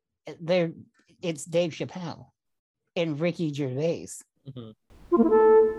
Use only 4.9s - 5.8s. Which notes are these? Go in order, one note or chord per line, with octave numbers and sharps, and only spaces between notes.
F4
A#3
E4
A4